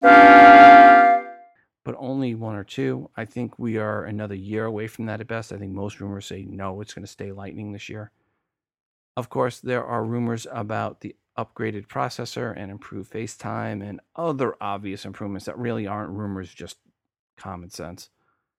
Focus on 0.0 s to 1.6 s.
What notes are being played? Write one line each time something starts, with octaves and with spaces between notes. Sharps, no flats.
B3 C#4 D4 F4 G4 F5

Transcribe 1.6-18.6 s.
but only one or two. I think we are another year away from that at best. I think most rumors say no, it's going to stay Lightning this year. Of course, there are rumors about the upgraded processor and improved FaceTime and other obvious improvements that really aren't rumors, just common sense